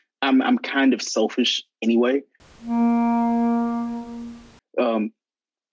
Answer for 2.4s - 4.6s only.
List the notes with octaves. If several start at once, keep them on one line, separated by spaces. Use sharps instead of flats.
A#3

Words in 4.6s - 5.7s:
Um,